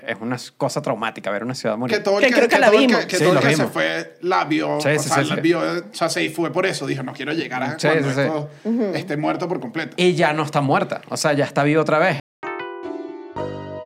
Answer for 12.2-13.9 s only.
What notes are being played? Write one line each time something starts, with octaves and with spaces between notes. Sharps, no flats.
D#4 F4 G4 A4
B4
D4 E4 F#4
G1 B4 D#5 A#5